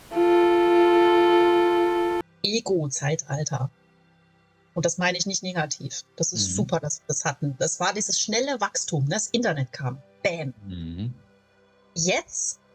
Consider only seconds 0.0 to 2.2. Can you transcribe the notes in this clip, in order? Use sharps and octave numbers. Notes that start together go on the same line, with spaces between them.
F4 A4